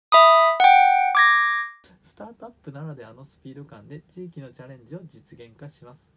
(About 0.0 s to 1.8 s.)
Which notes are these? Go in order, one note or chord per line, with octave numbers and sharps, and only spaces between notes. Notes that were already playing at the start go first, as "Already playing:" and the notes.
E5 B5 D#6
F#5 G5
D6 G#6 A#6